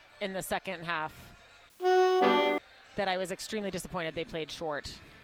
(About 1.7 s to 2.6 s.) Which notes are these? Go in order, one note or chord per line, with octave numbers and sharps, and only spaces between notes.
F#4
G3 B3 D4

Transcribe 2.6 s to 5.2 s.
that I was extremely disappointed they played short,